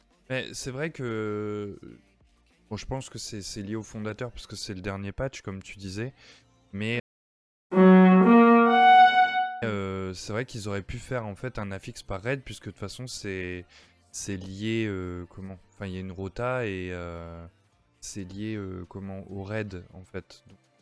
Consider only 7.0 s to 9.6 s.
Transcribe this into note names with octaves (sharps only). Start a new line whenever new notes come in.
F#3
A#3
F#5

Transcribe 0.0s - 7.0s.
Mais c'est vrai que. Bon, je pense que c'est lié au fondateur parce que c'est le dernier patch, comme tu disais. Mais mm.